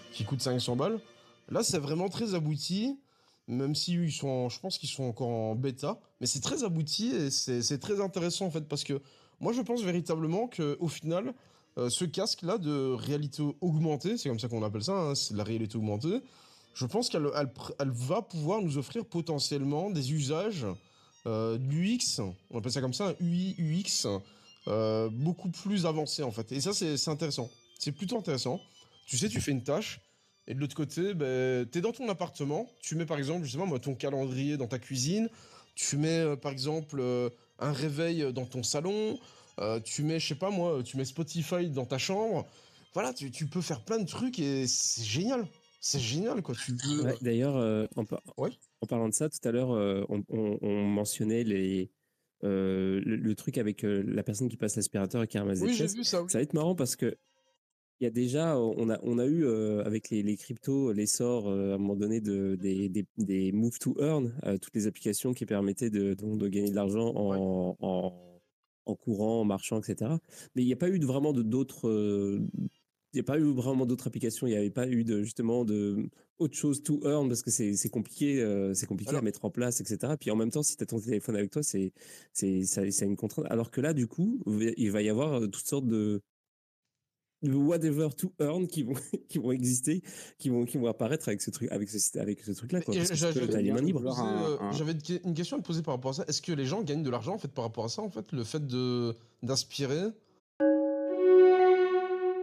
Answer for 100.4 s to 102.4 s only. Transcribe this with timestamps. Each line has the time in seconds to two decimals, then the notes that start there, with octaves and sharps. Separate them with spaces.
100.60 D#4 C#5
101.10 F#4
101.59 F#5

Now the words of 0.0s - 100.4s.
qui coûte 500 balles. Là, c'est vraiment très abouti, même si ils sont, je pense qu'ils sont encore en bêta, mais c'est très abouti et c'est très intéressant en fait parce que moi, je pense véritablement que au final, euh, ce casque-là de réalité augmentée, c'est comme ça qu'on appelle ça, hein, c'est la réalité augmentée. Je pense qu'elle va pouvoir nous offrir potentiellement des usages euh, d'UX, on appelle ça comme ça, UI, UX, euh, beaucoup plus avancés en fait. Et ça, c'est intéressant. C'est plutôt intéressant. Tu sais, tu fais une tâche, et de l'autre côté, ben, t'es dans ton appartement, tu mets par exemple, pas moi, ton calendrier dans ta cuisine, tu mets euh, par exemple euh, un réveil dans ton salon, euh, tu mets, je sais pas moi, tu mets Spotify dans ta chambre. Voilà, tu, tu peux faire plein de trucs et c'est génial. C'est génial, quoi. Tu peux. Ouais, D'ailleurs, en, par- Ouais. en parlant de ça, tout à l'heure, on, on- on mentionnait les, le, le truc avec la personne qui passe l'aspirateur et qui ramasse des Oui, vu ça. oui. Ça va être marrant parce que il y a déjà, on a, on a eu euh, avec les, les cryptos l'essor euh, à un moment donné de, des, des, des move to earn, euh, toutes les applications qui permettaient de, donc, de gagner de l'argent en, en, en courant, en marchant, etc. Mais il n'y a pas eu de, vraiment de d'autres. euh, il n'y a pas eu vraiment d'autres applications. Il n'y avait pas eu de justement de autre chose to earn parce que c'est c'est compliqué, euh, c'est compliqué Alors- à mettre en place, etc. Puis en même temps, si tu as ton téléphone avec toi, c'est c'est ça, a une contrainte. Alors que là, du coup, il va y avoir toutes sortes de de whatever to earn qui vont qui vont exister, qui vont qui vont apparaître avec ce truc avec ce avec ce truc là. Quoi, un- euh, un- J'avais une que- une question à te poser par rapport à ça. Est-ce que les gens gagnent de l'argent en fait par rapport à ça en fait le fait de d'aspirer